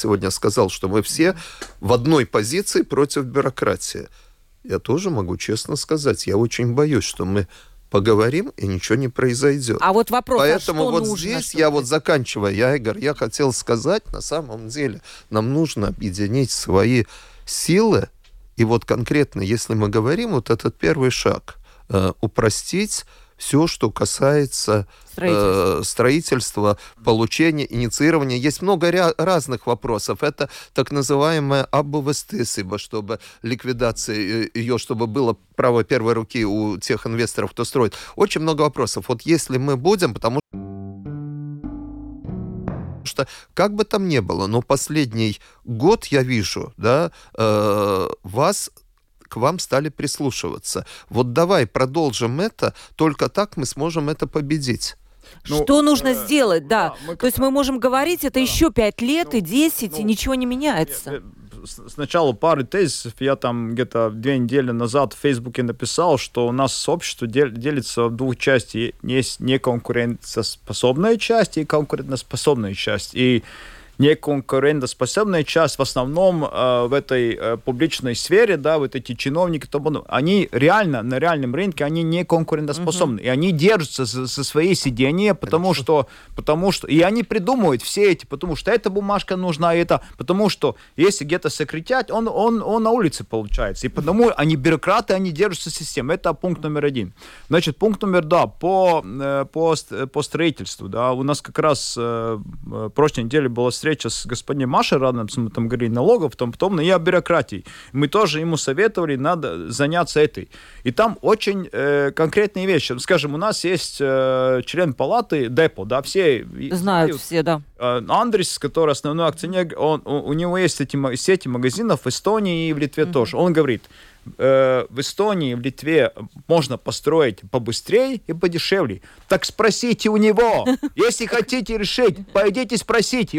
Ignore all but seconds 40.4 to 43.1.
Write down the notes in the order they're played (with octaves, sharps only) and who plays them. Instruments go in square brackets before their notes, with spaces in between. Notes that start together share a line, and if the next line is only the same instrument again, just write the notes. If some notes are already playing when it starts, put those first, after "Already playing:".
[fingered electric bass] G2
D3
G#1 C4 D4
D#1 A1 D#3 F#3
F2 C3 E3